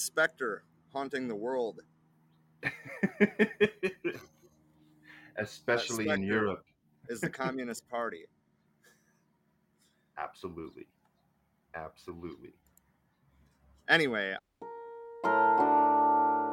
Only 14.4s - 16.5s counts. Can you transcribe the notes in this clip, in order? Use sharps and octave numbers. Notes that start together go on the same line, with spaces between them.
A#4
A2 A#4 A5 C6
D4 F#4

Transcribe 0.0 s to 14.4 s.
specter haunting the world. Especially in. Europe. Is the Communist Party. Absolutely. Absolutely. Anyway,